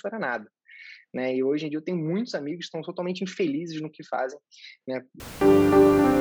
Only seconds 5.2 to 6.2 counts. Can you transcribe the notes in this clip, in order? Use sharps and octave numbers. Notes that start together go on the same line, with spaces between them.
G2 D3 F3 D4 G4
D4 G4
D4
C4